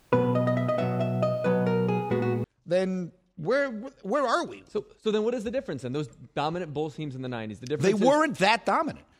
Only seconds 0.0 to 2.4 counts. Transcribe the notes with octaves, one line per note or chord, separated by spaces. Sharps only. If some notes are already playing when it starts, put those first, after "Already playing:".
B2 F#3 B3 B4
D#5
D#5
E5
D#5
B2 F#3 B3 E5
E5
D#5
B2 F#3 B3 B4
A#4
G#4
A#2 G#3 B3 F#4
F#4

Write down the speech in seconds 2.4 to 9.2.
then where where are we? So so then what is the difference in those dominant Bulls teams in the 90s? The difference They weren't that dominant.